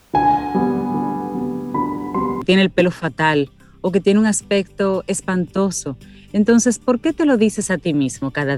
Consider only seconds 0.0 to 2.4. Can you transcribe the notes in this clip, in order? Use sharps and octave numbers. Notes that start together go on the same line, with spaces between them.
D3 G#5
G3 B3
D3
G3 B3
D3 B5
G3 B3 C6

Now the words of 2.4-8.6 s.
tiene el pelo fatal, o que tiene un aspecto espantoso. Entonces, ¿por qué te lo dices a ti mismo cada